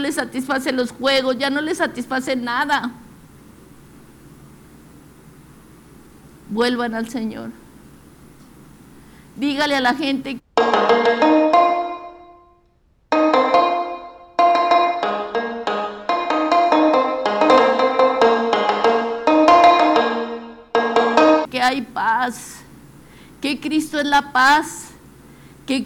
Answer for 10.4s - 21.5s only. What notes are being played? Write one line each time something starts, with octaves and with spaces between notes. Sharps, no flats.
A#3
G#3
A#3
A#3
D#4
F4
D#4
C4
F4
F4
F4
F4
G#3
A#3
G#3
F4
D#4
F4
D#4
C4
G#3
D#4
C4
A#3
C4
C4
A#3
G#3
G#3
A#3
D#4
F4
F4
D#4
A#3
A#3
A#3
D#4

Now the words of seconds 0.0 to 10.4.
les satisface los juegos, ya no les satisface nada. Vuelvan al Señor. Dígale a la gente